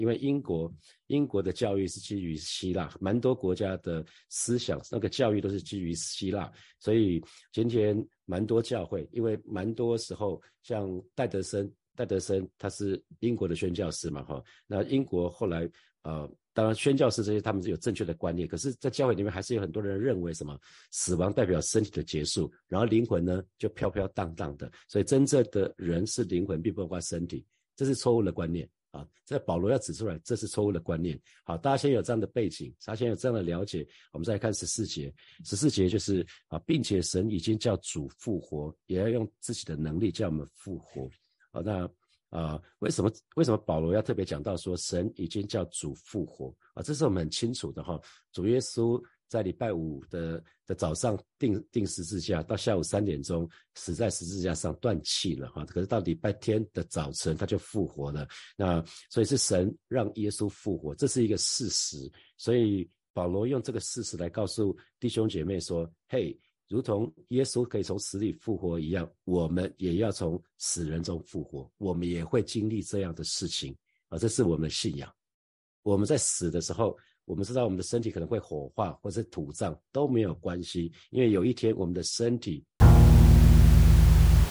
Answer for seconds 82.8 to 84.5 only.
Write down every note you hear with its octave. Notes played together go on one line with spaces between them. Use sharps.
A1 D#2 A#2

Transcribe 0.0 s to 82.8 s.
因为英国英国的教育是基于希腊，蛮多国家的思想那个教育都是基于希腊，所以今天蛮多教会，因为蛮多时候像戴德森。戴德森他是英国的宣教师嘛，哈，那英国后来呃，当然宣教师这些他们是有正确的观念，可是，在教会里面还是有很多人认为什么死亡代表身体的结束，然后灵魂呢就飘飘荡荡的，所以真正的人是灵魂，并不包括身体，这是错误的观念啊，这保罗要指出来，这是错误的观念。好，大家先有这样的背景，大家先有这样的了解，我们再来看十四节。十四节就是啊，并且神已经叫主复活，也要用自己的能力叫我们复活。啊，那啊，为什么为什么保罗要特别讲到说神已经叫主复活啊？这是我们很清楚的哈，主耶稣。在礼拜五的的早上定定十字架，到下午三点钟死在十字架上断气了哈。可是到礼拜天的早晨他就复活了。那所以是神让耶稣复活，这是一个事实。所以保罗用这个事实来告诉弟兄姐妹说：嘿，如同耶稣可以从死里复活一样，我们也要从死人中复活，我们也会经历这样的事情啊。这是我们的信仰。我们在死的时候。我们知道我们的身体可能会火化或者是土葬都没有关系，因为有一天我们的身体